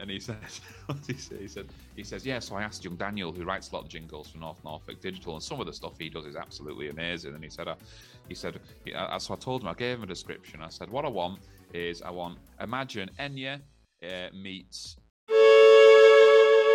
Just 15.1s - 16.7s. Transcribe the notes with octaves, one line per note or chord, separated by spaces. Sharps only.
A4 C#5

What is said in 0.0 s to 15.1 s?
and he says, he say? He said, he says, yeah. So I asked young Daniel, who writes a lot of jingles for North Norfolk Digital, and some of the stuff he does is absolutely amazing. And he said, uh, he said, he, so I told him, I gave him a description. I said, what I want is, I want imagine Enya uh, meets